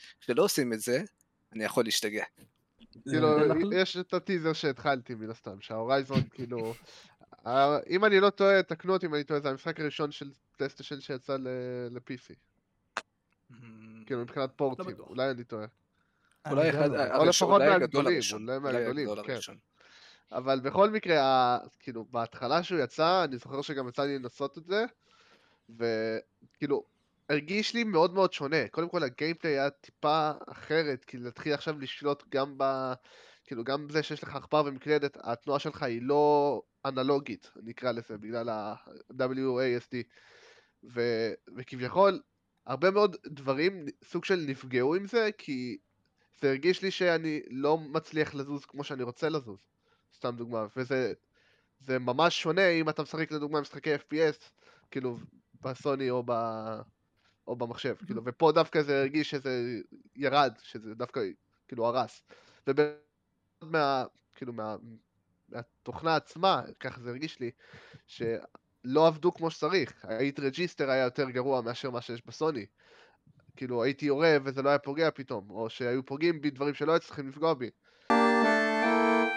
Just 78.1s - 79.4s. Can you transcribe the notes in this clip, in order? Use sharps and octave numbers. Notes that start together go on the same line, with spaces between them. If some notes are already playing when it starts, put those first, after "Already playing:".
Already playing: A#3 D4 G4 A5
A3 D4 A4
A#3 E4 A4 G5